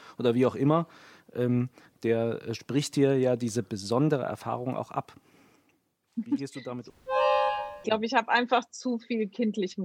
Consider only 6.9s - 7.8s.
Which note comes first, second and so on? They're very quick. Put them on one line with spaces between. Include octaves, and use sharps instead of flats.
C5 G#5 D5 A#5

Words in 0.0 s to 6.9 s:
oder wie auch immer, ähm, der spricht dir ja diese besondere Erfahrung auch ab. Wie gehst du damit um?